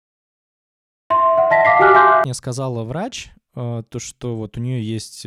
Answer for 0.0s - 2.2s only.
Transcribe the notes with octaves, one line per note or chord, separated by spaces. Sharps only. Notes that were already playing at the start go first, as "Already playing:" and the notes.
E5 C6
E5 F#5
D#5 A5 A#6 B6
F5 D6 B6 C7
F#4 G4 G#5 D6 F6 F#6
E5 G#5 C6 D6 G6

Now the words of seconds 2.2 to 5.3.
мне сказала врач, то, что вот у нее есть